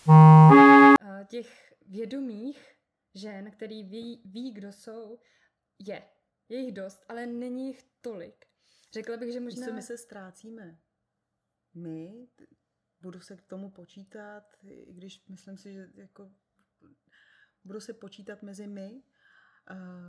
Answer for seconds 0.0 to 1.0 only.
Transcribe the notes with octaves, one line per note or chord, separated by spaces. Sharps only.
D#3
C#4 G#4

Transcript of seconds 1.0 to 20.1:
těch vědomých žen, který ví, ví, kdo jsou, je. Je jich dost, ale není jich tolik. Řekla bych, že možná... my se ztrácíme. My, budu se k tomu počítat, i když myslím si, že jako budu se počítat mezi my, uh,